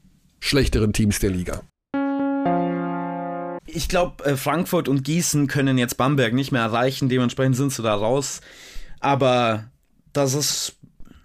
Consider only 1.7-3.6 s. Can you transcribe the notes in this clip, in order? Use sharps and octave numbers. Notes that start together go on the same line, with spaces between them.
C#4
C#4
F3 F5